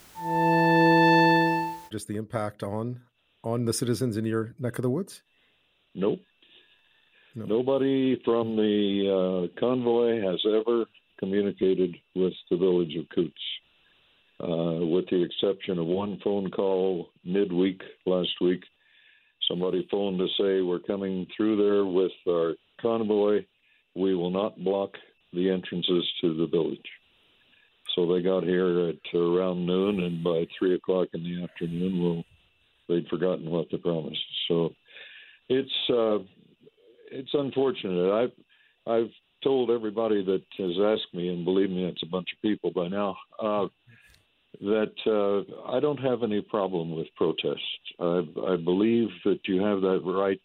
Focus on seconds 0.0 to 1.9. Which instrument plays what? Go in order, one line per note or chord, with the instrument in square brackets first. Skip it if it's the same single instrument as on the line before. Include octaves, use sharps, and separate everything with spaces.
[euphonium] E3 [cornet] A5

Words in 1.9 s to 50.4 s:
just the impact on on the citizens in your neck of the woods? Nope. No. Nobody from the uh, convoy has ever communicated with the village of Coutts uh, with the exception of one phone call midweek last week. Somebody phoned to say we're coming through there with our convoy we will not block the entrances to the village. So they got here at around noon, and by three o'clock in the afternoon, well, they'd forgotten what they promised. So it's uh, it's unfortunate. I've I've told everybody that has asked me, and believe me, it's a bunch of people by now, uh, that uh, I don't have any problem with protest. I, I believe that you have that right.